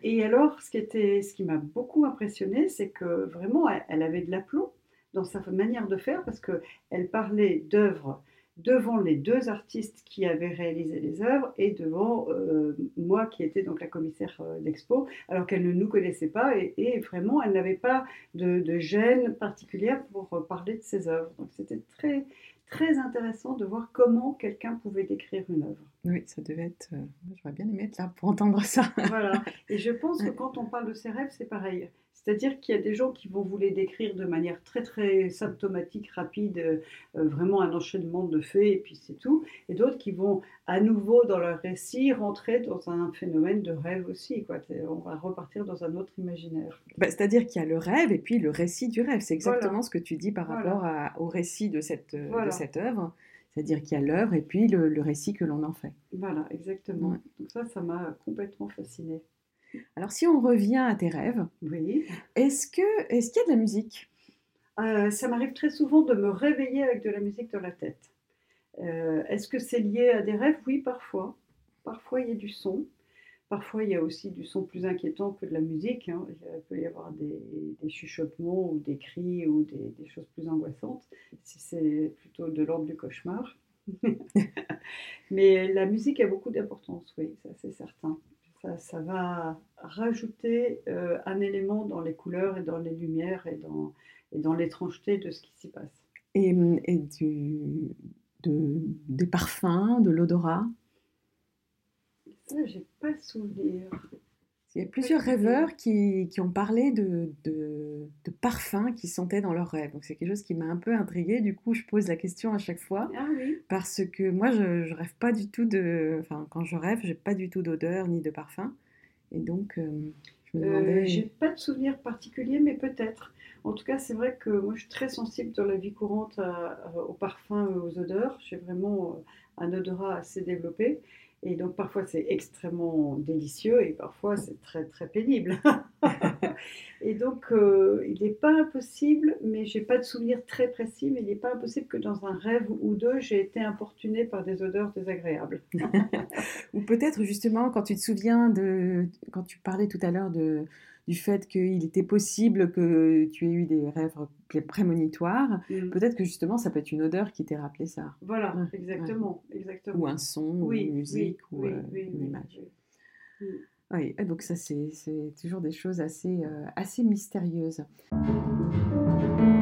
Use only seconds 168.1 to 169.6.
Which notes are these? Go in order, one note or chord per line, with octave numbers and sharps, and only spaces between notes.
D2
E1
E1
F3
G#2
D4
E2
E1
A3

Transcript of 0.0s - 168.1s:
Et alors, ce qui, était, ce qui m'a beaucoup impressionné, c'est que vraiment, elle, avait de l'aplomb dans sa manière de faire, parce qu'elle parlait d'œuvres devant les deux artistes qui avaient réalisé les œuvres et devant euh, moi qui étais donc la commissaire euh, d'expo, alors qu'elle ne nous connaissait pas et, vraiment elle n'avait pas de, de, gêne particulière pour euh, parler de ses œuvres. Donc c'était très très intéressant de voir comment quelqu'un pouvait décrire une œuvre. Oui, ça devait être. Euh, j'aurais bien aimé être là pour entendre ça. voilà. Et je pense que quand on parle de ses rêves, c'est pareil. C'est-à-dire qu'il y a des gens qui vont vous les décrire de manière très très symptomatique, rapide, euh, vraiment un enchaînement de faits et puis c'est tout. Et d'autres qui vont à nouveau dans leur récit rentrer dans un phénomène de rêve aussi. Quoi. On va repartir dans un autre imaginaire. Bah, c'est-à-dire qu'il y a le rêve et puis le récit du rêve. C'est exactement ce que tu dis par rapport au récit de cette, de cette œuvre. C'est-à-dire qu'il y a l'œuvre et puis le, récit que l'on en fait. Voilà, exactement. Donc ça, ça m'a complètement fascinée. Alors si on revient à tes rêves, oui. est-ce que est-ce qu'il y a de la musique? Euh, Ça m'arrive très souvent de me réveiller avec de la musique dans la tête. Euh, est-ce que c'est lié à des rêves? Oui, parfois. Parfois, il y a du son. Parfois, il y a aussi du son plus inquiétant que de la musique. Hein. Il peut y avoir des, chuchotements ou des cris ou des, des choses plus angoissantes, si c'est plutôt de l'ordre du cauchemar. Mais la musique a beaucoup d'importance, oui, ça c'est certain. Ça, va rajouter euh, un élément dans les couleurs et dans les lumières et dans, et dans l'étrangeté de ce qui s'y passe. Et, et du, de, des parfums, de l'odorat? Ça, j'ai pas souvenir. Il y a plusieurs rêveurs qui, qui ont parlé de, de, de, parfums qu'ils sentaient dans leurs rêves. Donc c'est quelque chose qui m'a un peu intriguée. Du coup, je pose la question à chaque fois. Ah oui. Parce que moi, je, ne rêve pas du tout de. Enfin, quand je rêve, j'ai pas du tout d'odeur ni de parfum. Et donc, euh, je me euh, demandais. j'ai pas de souvenir particulier, mais peut-être. En tout cas, c'est vrai que moi, je suis très sensible dans la vie courante aux parfums et aux odeurs. J'ai vraiment euh, un odorat assez développé. Et donc parfois c'est extrêmement délicieux et parfois c'est très très pénible. et donc euh, il n'est pas impossible, mais j'ai pas de souvenir très précis, mais il n'est pas impossible que dans un rêve ou deux j'ai été importunée par des odeurs désagréables. ou peut-être justement quand tu te souviens de quand tu parlais tout à l'heure de du fait qu'il était possible que tu aies eu des rêves prémonitoires, mm. peut-être que justement ça peut être une odeur qui t'ait rappelé ça. Voilà, exactement, exactement. Ou un son, ou une musique, ou euh, une image. Oui, donc ça c'est toujours des choses assez, euh, assez mystérieuses.